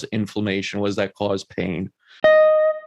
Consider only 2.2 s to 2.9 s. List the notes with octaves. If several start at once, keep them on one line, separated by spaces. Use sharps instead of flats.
D#5